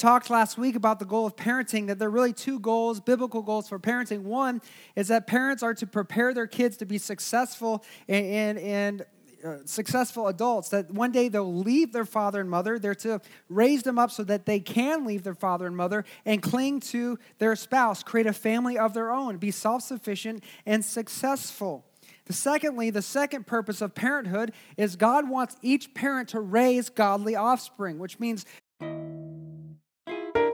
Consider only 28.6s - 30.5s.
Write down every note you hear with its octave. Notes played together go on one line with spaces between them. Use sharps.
D#2 E4 D#5
E4 F4 G#4
D4 E4 G4 A#4